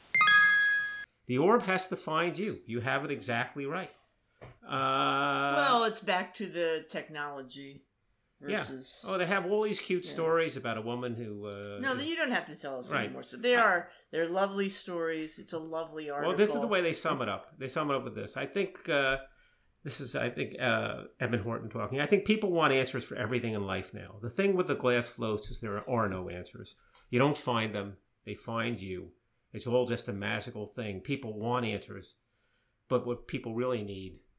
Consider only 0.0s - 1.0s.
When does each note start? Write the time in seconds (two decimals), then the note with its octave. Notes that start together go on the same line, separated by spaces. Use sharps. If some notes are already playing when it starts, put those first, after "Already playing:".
0.15 C7
0.21 D#6
0.27 G#6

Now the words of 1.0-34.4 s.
The orb has to find you. You have it exactly right. Uh, well, it's back to the technology. versus. Yeah. Oh, they have all these cute stories about a woman who. Uh, No, you don't have to tell us Right. anymore. So they are they're lovely stories. It's a lovely article. Well, this is the way they sum it up. They sum it up with this. I think uh, this is, I think, uh, Edmund Horton talking. I think people want answers for everything in life now. The thing with the glass floats is there are no answers. You don't find them; they find you. It's all just a magical thing. People want answers, but what people really need